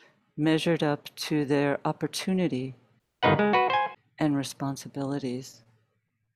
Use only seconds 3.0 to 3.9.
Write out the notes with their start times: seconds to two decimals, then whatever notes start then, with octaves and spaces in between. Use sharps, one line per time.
3.23 G1 D#3 D#4 B4 F#5
3.39 G#3
3.53 F#4 B4
3.70 C5 G#5